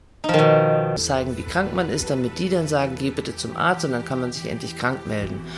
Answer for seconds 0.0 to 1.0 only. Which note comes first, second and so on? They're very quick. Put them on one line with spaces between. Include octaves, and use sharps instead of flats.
D#4 F3 D#3 B2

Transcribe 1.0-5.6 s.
zeigen, wie krank man ist, damit die dann sagen, geh bitte zum Arzt und dann kann man sich endlich krank melden.